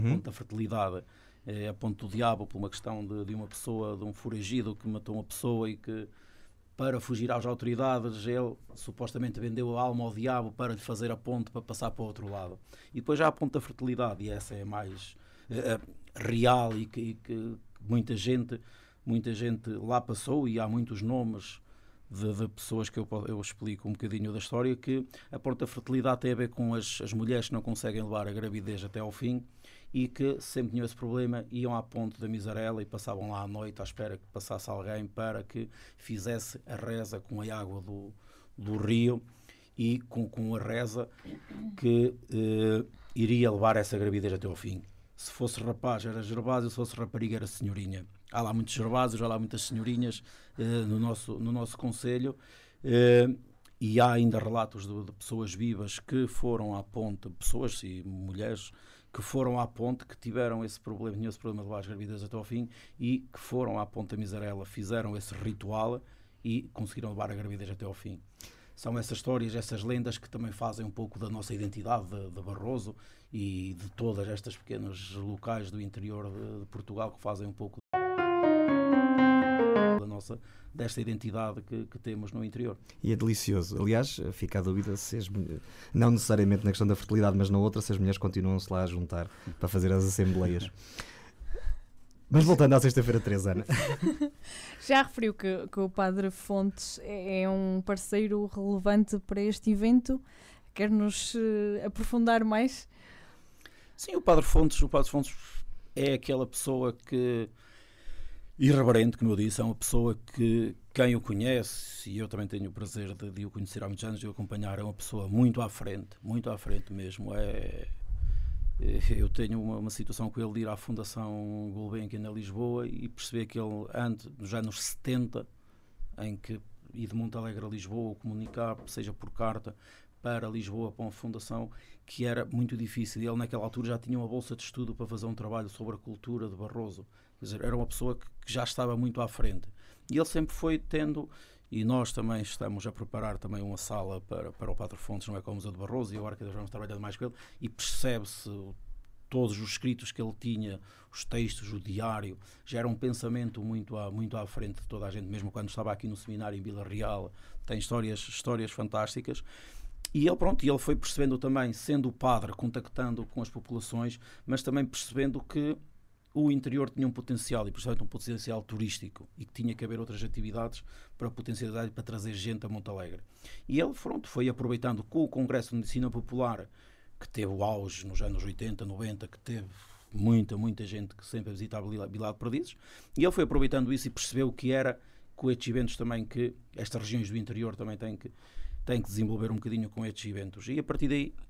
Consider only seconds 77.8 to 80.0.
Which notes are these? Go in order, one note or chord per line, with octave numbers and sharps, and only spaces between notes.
F#4
F4
D#4
C#4
C4
C4
C4
A#3
G#3